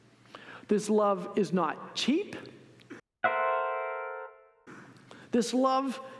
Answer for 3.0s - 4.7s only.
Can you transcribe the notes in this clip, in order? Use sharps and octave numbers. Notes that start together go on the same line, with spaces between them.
A4 A#4 C5 E5 F#5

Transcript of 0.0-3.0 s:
this love is not cheap,